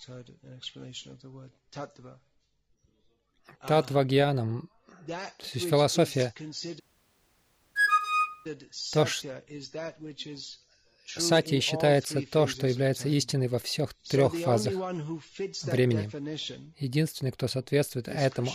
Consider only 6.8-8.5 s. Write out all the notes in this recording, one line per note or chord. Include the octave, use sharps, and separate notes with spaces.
G#6
D#6
D#6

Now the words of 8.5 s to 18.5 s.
то, что Сати считается то, что является истиной во всех трех фазах времени. Единственный, кто соответствует этому